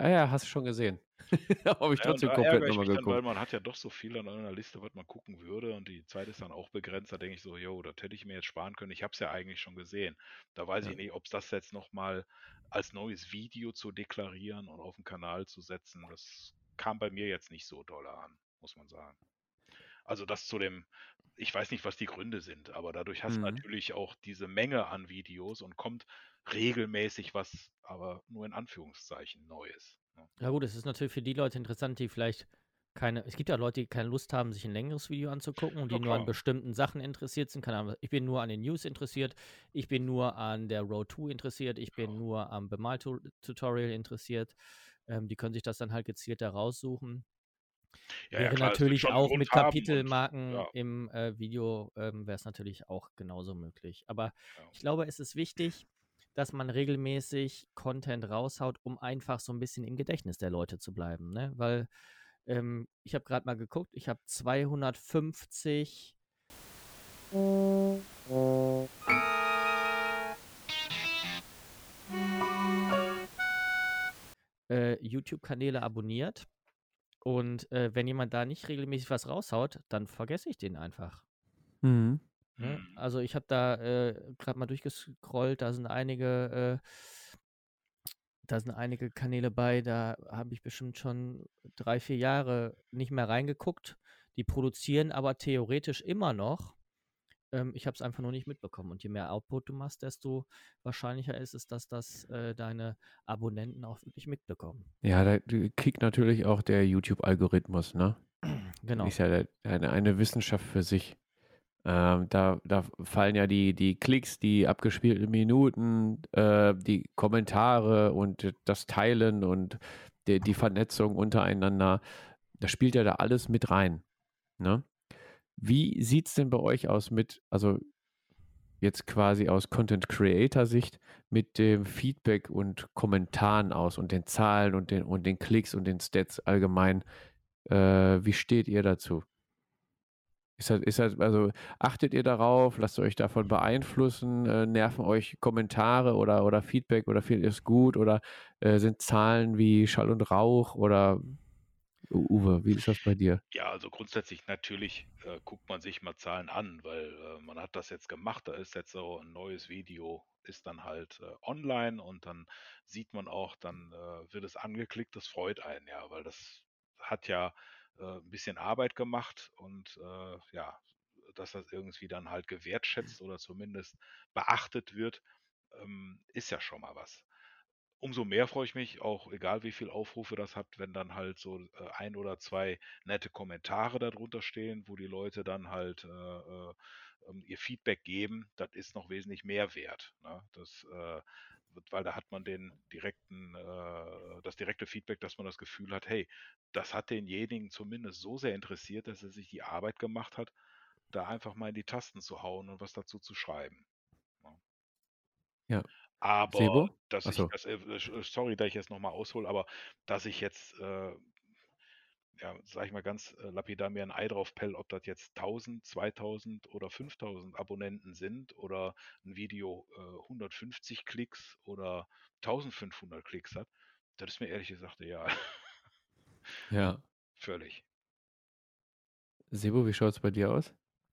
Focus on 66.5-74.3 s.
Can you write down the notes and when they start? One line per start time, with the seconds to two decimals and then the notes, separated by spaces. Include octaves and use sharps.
67.34 G3
68.29 C3
69.08 A3 A#4 G#5 D#6 E6 C#7 D7
70.69 D#4
70.91 E3 G#3
71.04 E4
71.23 F2
72.06 G3 F#4
72.41 B5 D6
72.89 C#5 D6 F6
73.39 F#5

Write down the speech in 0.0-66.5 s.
ah ja, hast du schon gesehen. Habe ich Ja, trotzdem komplett nochmal mich dann, weil geguckt. man hat ja doch so viel an einer Liste, was man gucken würde und die Zeit ist dann auch begrenzt. Da denke ich so, jo, das hätte ich mir jetzt sparen können. Ich habe es ja eigentlich schon gesehen. Da weiß Ja. ich nicht, ob es das jetzt nochmal als neues Video zu deklarieren und auf den Kanal zu setzen, das kam bei mir jetzt nicht so doll an, muss man sagen. Also das zu dem, ich weiß nicht, was die Gründe sind, aber dadurch hast du Mhm. natürlich auch diese Menge an Videos und kommt regelmäßig was, aber nur in Anführungszeichen Neues. ne? Ja gut, es ist natürlich für die Leute interessant, die vielleicht keine, es gibt ja Leute, die keine Lust haben, sich ein längeres Video anzugucken und die Ja, nur an bestimmten Sachen interessiert sind. Keine Ahnung, ich bin nur an den News interessiert, ich bin nur an der Road 2 interessiert, ich bin Ja. nur am Bemaltutorial interessiert. Ähm, die können sich das dann halt gezielt da raussuchen. Ja, ja, Wäre klar, es wird natürlich auch mit haben und Kapitelmarken ja, im äh, Video, ähm, wäre es natürlich auch genauso möglich. Aber ja. ich glaube, es ist wichtig, dass man regelmäßig Content raushaut, um einfach so ein bisschen im Gedächtnis der Leute zu bleiben. Ne? Weil ähm, ich habe gerade mal geguckt, ich habe 250